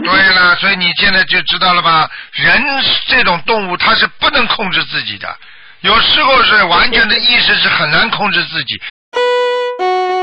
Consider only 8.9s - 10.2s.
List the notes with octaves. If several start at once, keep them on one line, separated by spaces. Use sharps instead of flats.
B4
F#4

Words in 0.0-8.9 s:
对了，所以你现在就知道了吧？人这种动物，它是不能控制自己的，有时候是完全的意识是很难控制自己。